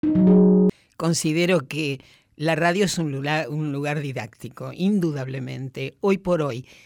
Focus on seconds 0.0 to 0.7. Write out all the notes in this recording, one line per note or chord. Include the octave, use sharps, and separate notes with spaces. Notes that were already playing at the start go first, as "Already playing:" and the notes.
D#4
F#3
G#4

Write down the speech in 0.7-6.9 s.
Considero que la radio es un lugar, un lugar didáctico, indudablemente, hoy por hoy,